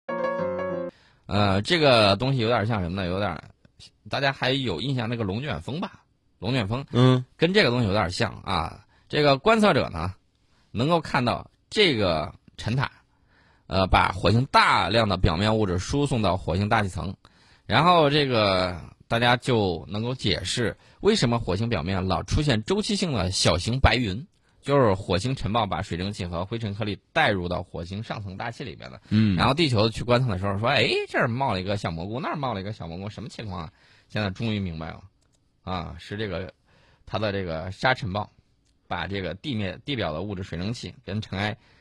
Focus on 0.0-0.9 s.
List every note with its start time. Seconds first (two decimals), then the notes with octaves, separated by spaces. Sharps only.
0.08 F3 A#3 C#5
0.18 C5
0.24 C#5
0.38 F#2 C5
0.59 C#5
0.69 F3 C4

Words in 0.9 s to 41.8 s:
呃，这个东西有点像什么呢？有点，大家还有印象那个龙卷风吧？龙卷风，嗯，跟这个东西有点像啊。这个观测者呢，能够看到这个沉塔，呃，把火星大量的表面物质输送到火星大气层，然后这个。大家就能够解释为什么火星表面老出现周期性的小型白云，就是火星尘暴把水蒸气和灰尘颗粒带入到火星上层大气里边了。嗯，然后地球去观测的时候说：“哎，这儿冒了一个小蘑菇，那儿冒了一个小蘑菇，什么情况啊？”现在终于明白了，啊，是这个它的这个沙尘暴把这个地面地表的物质水蒸气跟尘埃